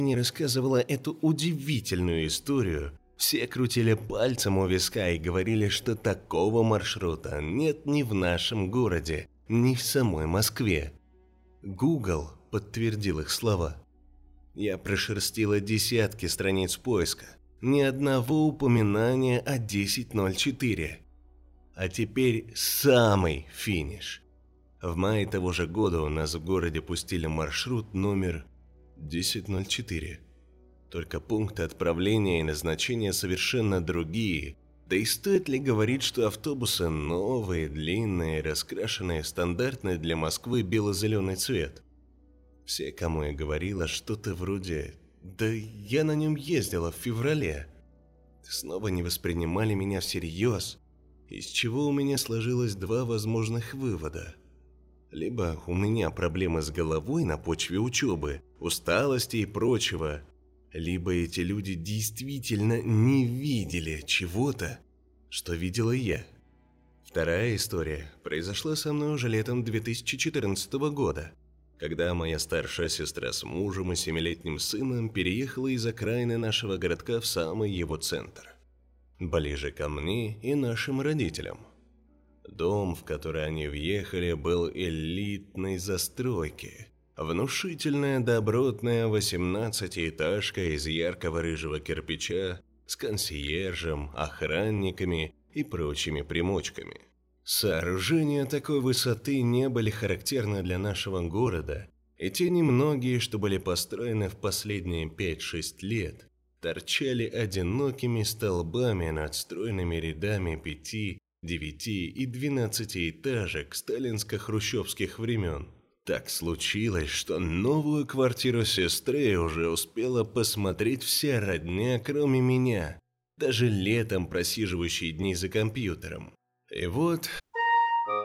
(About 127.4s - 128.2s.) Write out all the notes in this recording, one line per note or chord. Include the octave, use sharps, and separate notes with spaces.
A#5
G#2 D6 D#6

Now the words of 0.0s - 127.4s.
ни рассказывала эту удивительную историю, все крутили пальцем у виска и говорили, что такого маршрута нет ни в нашем городе, ни в самой Москве. Google подтвердил их слова. Я прошерстила десятки страниц поиска, ни одного упоминания о 10.04. А теперь самый финиш. В мае того же года у нас в городе пустили маршрут номер 1004. Только пункты отправления и назначения совершенно другие– да и стоит ли говорить, что автобусы новые, длинные, раскрашенные, стандартные для Москвы бело-зеленый цвет? Все, кому я говорила, что-то вроде «Да я на нем ездила в феврале». Снова не воспринимали меня всерьез, из чего у меня сложилось два возможных вывода. Либо у меня проблемы с головой на почве учебы, усталости и прочего, либо эти люди действительно не видели чего-то, что видела я. Вторая история произошла со мной уже летом 2014 года, когда моя старшая сестра с мужем и семилетним сыном переехала из окраины нашего городка в самый его центр. Ближе ко мне и нашим родителям. Дом, в который они въехали, был элитной застройки– Внушительная добротная восемнадцатиэтажка из яркого рыжего кирпича с консьержем, охранниками и прочими примочками. Сооружения такой высоты не были характерны для нашего города, и те немногие, что были построены в последние 5-6 лет, торчали одинокими столбами над стройными рядами пяти, девяти и двенадцати этажек сталинско-хрущевских времен– так случилось, что новую квартиру сестры уже успела посмотреть вся родня, кроме меня, даже летом просиживающие дни за компьютером. И вот,